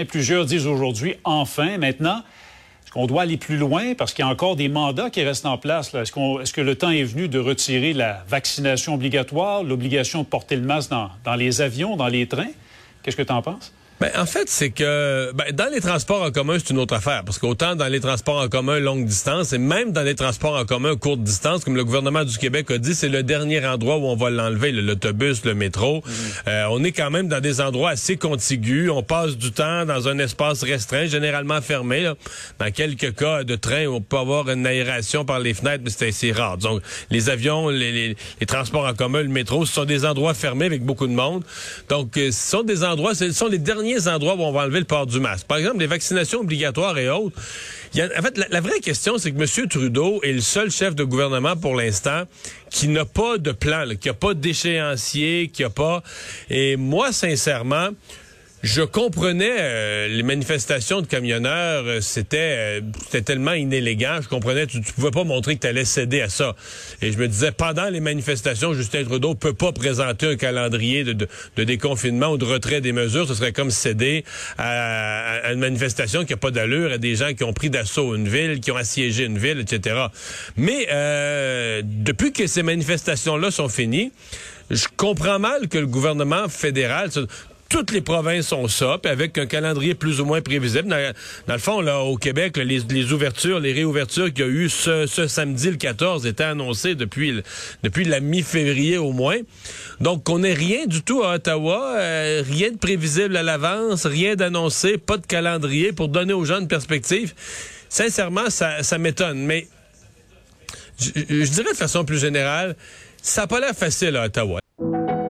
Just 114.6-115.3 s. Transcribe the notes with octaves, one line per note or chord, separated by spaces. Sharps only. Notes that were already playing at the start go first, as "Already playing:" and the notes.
A2 E3 B3 E4
F#5
E3 G#3 B3 F#5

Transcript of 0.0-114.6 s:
Plusieurs disent aujourd'hui, enfin, maintenant, est-ce qu'on doit aller plus loin? Parce qu'il y a encore des mandats qui restent en place? Est-ce, est-ce que le temps est venu de retirer la vaccination obligatoire, l'obligation de porter le masque dans, dans les avions, dans les trains? Qu'est-ce que tu en penses? Ben, en fait, c'est que ben, dans les transports en commun, c'est une autre affaire. Parce qu'autant dans les transports en commun longue distance et même dans les transports en commun courte distance, comme le gouvernement du Québec a dit, c'est le dernier endroit où on va l'enlever, l'autobus, le métro. Mhm. Euh, on est quand même dans des endroits assez contigus. On passe du temps dans un espace restreint, généralement fermé. Là. Dans quelques cas de train, on peut avoir une aération par les fenêtres, mais c'est assez rare. Donc, les avions, les, les, les, transports en commun, le métro, ce sont des endroits fermés avec beaucoup de monde. Donc, euh, ce sont des endroits, ce sont les derniers endroits où on va enlever le port du masque. Par exemple, les vaccinations obligatoires et autres. en fait, la, vraie question, c'est que M. Trudeau est le seul chef de gouvernement pour l'instant qui n'a pas de plan, qui n'a pas d'échéancier, qui n'a pas... Et moi, sincèrement, je comprenais euh, les manifestations de camionneurs, euh, c'était euh, c'était tellement inélégant, je comprenais tu, tu pouvais pas montrer que tu allais céder à ça. Et je me disais pendant les manifestations, Justin Trudeau peut pas présenter un calendrier de, de, déconfinement ou de retrait des mesures, ce serait comme céder à, à une manifestation qui a pas d'allure, à des gens qui ont pris d'assaut une ville, qui ont assiégé une ville, etc. Mais depuis que ces manifestations-là sont finies, je comprends mal que le gouvernement fédéral toutes les provinces ont ça, puis avec un calendrier plus ou moins prévisible. Dans, le fond, là, au Québec, les, ouvertures, les réouvertures qu'il y a eu ce, samedi le 14 étaient annoncées depuis, la mi-février au moins. Donc, on n'est rien du tout à Ottawa, euh, rien de prévisible à l'avance, rien d'annoncé, pas de calendrier pour donner aux gens une perspective. Sincèrement, ça, m'étonne, mais je dirais de façon plus générale, ça n'a pas l'air facile à Ottawa.